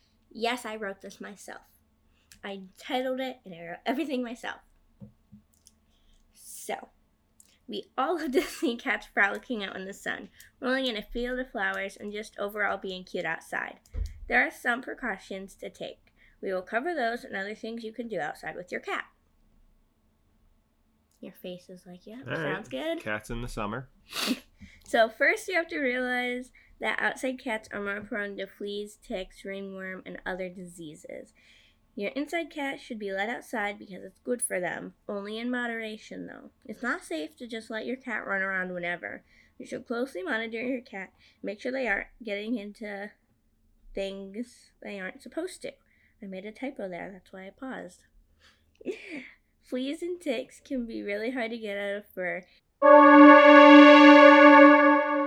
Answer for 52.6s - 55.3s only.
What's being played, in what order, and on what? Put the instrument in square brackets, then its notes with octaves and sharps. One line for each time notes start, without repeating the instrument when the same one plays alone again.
[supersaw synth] D4 C#5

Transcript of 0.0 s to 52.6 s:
Yes, I wrote this myself. I titled it and I wrote everything myself. So, we all love to see cats frolicking out in the sun, rolling in a field of flowers, and just overall being cute outside. There are some precautions to take. We will cover those and other things you can do outside with your cat. Your face is like, yeah, All right. sounds good. Cats in the summer. So first, you have to realize that outside cats are more prone to fleas, ticks, ringworm, and other diseases. Your inside cat should be let outside because it's good for them, only in moderation though. It's not safe to just let your cat run around whenever. You should closely monitor your cat, make sure they aren't getting into things they aren't supposed to. I made a typo there, that's why I paused. Fleas and ticks can be really hard to get out of fur,